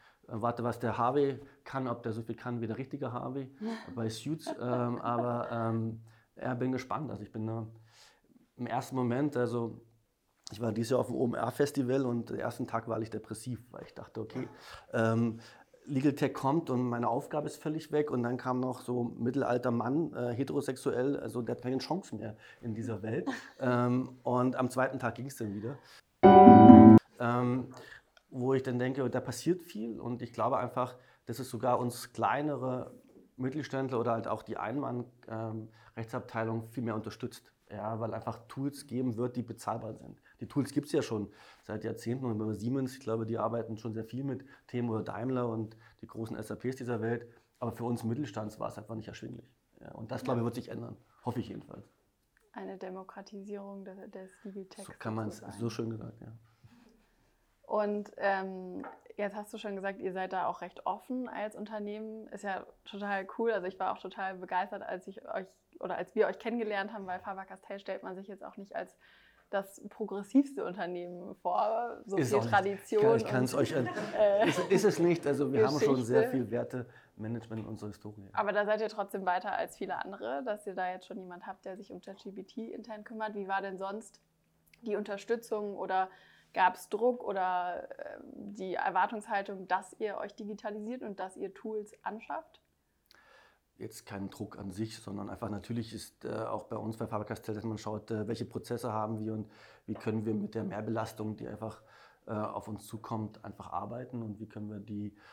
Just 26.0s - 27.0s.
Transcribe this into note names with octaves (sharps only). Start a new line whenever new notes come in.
G3 F#5
A2
A2